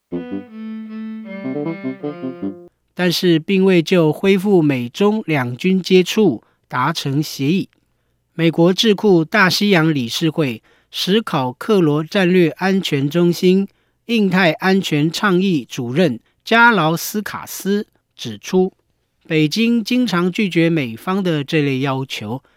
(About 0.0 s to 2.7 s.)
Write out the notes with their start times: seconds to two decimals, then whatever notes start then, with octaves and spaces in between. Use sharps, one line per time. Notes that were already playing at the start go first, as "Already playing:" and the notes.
0.12 F2 B3
0.31 G2
0.50 A3
0.89 A3
1.27 G3
1.44 C3
1.54 D3
1.65 E3 G3
1.84 C3
2.03 D3 F3
2.23 C3
2.42 G2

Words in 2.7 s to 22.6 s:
但是并未就恢复美中两军接触达成协议。美国智库大西洋理事会史考克罗战略安全中心印太安全倡议主任加劳斯卡斯指出。北京经常拒绝美方的这类要求，